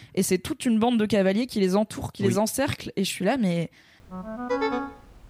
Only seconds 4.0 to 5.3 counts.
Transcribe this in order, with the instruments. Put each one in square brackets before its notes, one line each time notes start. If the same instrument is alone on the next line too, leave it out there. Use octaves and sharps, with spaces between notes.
[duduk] F#3
A3
B3
[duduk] C#4 [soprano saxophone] B4
[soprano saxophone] A4
B3